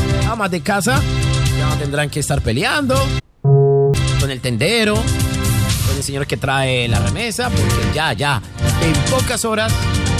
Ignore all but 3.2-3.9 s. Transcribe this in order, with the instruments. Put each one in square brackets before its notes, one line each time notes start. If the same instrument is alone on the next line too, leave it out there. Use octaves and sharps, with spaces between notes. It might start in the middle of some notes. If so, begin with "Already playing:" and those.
[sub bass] C#3